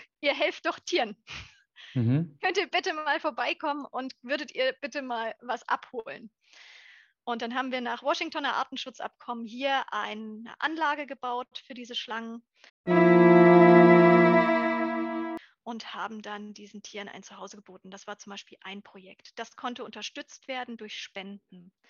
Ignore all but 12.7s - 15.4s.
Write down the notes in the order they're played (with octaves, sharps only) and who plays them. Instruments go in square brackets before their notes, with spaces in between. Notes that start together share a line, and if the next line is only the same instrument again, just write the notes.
[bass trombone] F3 [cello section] A#3 E4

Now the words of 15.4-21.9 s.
und haben dann diesen Tieren ein Zuhause geboten. Das war zum Beispiel ein Projekt. Das konnte unterstützt werden durch Spenden.